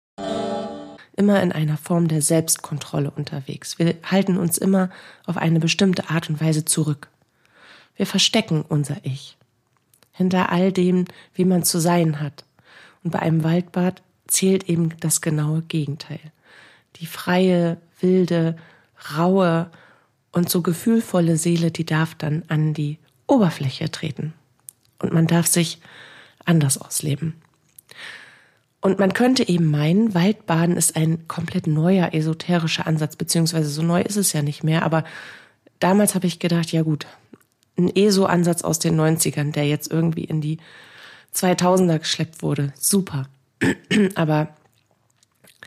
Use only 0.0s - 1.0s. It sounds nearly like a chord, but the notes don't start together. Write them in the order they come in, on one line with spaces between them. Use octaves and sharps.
G2 E3 A3 A#2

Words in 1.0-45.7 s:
immer in einer Form der Selbstkontrolle unterwegs. Wir halten uns immer auf eine bestimmte Art und Weise zurück. Wir verstecken unser Ich hinter all dem, wie man zu sein hat. Und bei einem Waldbad zählt eben das genaue Gegenteil. Die freie, wilde, raue, und so gefühlvolle Seele, die darf dann an die Oberfläche treten. Und man darf sich anders ausleben. Und man könnte eben meinen, Waldbaden ist ein komplett neuer esoterischer Ansatz, beziehungsweise so neu ist es ja nicht mehr. Aber damals habe ich gedacht, ja gut, ein ESO-Ansatz aus den 90ern, der jetzt irgendwie in die 2000er geschleppt wurde. Super. Aber